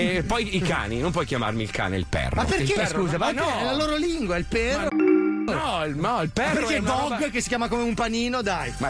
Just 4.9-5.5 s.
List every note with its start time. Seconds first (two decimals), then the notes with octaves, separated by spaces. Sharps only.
4.92 G#3 D#4
5.00 F#4
5.08 D#4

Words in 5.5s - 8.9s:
Ma no, il, no, il Ma perro perché è dog roba- che si chiama come un panino, dai. Ma